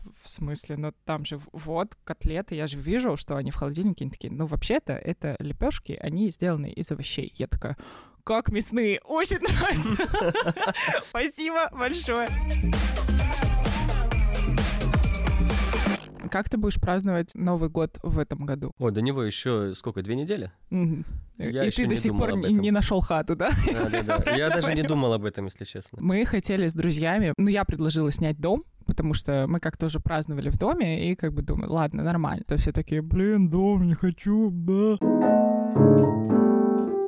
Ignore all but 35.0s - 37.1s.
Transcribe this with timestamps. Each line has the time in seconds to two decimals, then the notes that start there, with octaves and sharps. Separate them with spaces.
35.01 E3 G#3 B3 D#4
35.21 A3 B3 C5 D#5 F#5 A5
35.75 G#2 C#3 E3 A3 D4 G#4
36.03 A2 A#5
36.29 G3 A3 B3 C#4 G4 A4
36.87 G4